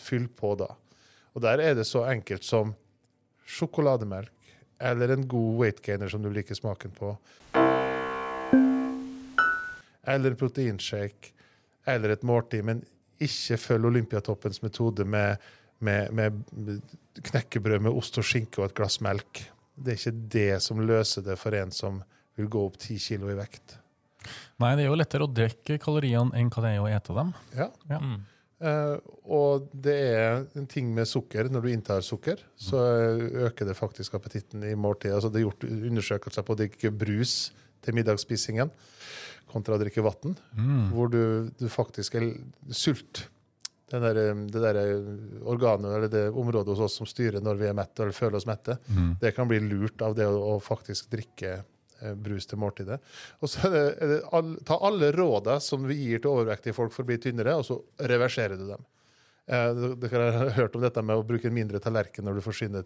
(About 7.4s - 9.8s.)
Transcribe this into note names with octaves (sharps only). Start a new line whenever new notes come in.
C2 E4
C4
E6 F#6